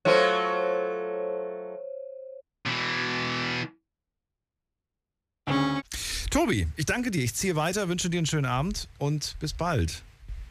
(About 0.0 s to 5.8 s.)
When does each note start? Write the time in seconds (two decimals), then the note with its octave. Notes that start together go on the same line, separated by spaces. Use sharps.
0.05 F#3 A3 F4 C5 C#5
2.66 B2 E3
5.47 D2 C#3 C#4 C#6